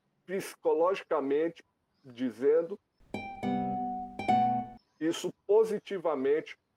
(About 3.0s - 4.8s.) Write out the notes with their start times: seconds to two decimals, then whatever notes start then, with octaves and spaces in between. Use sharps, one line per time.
3.14 G5
3.43 C3 G3 B3 F#5
4.19 G5
4.28 B2 A3 F#5